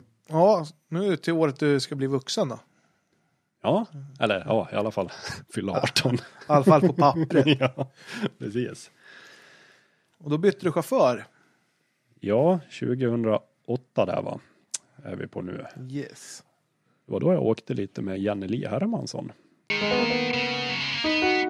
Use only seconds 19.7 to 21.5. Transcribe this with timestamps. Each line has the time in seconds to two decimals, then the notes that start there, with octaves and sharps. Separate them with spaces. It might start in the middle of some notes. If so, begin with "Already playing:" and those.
Already playing: D#3 G#3
19.81 G#3
19.91 B3
19.98 A#3
20.10 B3
20.34 C#3
20.69 F#3
20.81 G#3
20.93 A#3
21.04 B3 D#4
21.22 F#4